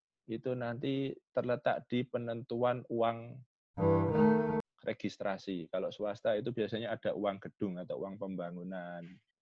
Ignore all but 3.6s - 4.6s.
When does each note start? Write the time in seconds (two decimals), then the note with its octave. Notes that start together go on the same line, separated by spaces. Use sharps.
3.78 G2 E3
4.11 D#3 A3